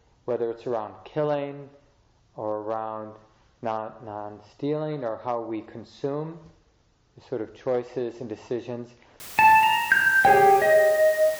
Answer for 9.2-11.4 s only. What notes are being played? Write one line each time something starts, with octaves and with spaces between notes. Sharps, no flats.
A5
A#5
G6
G4 G#4 C#5 G5
D#5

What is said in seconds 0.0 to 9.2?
whether it's around killing or around non, non-stealing or how we consume, the sort of choices and decisions,